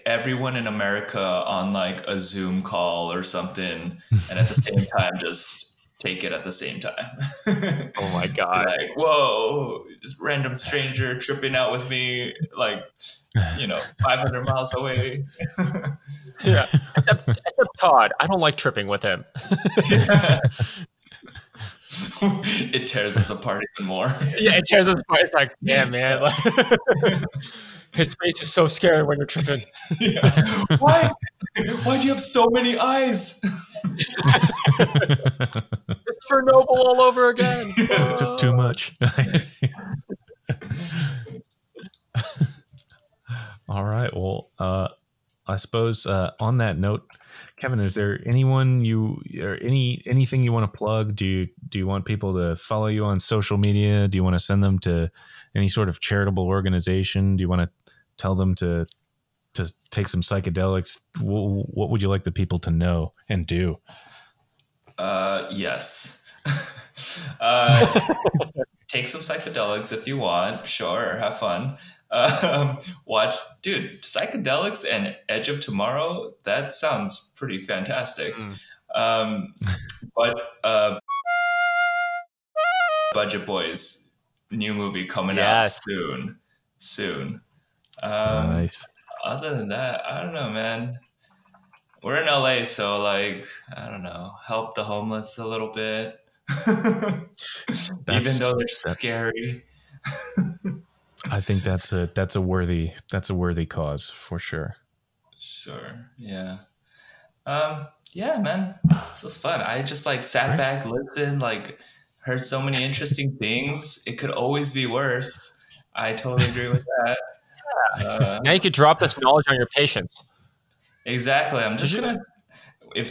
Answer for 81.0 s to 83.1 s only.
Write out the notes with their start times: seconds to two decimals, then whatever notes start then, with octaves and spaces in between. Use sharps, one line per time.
81.09 C#6
81.25 F5
82.56 D#5
82.64 F5
82.72 F#5
82.80 F5
82.88 D#5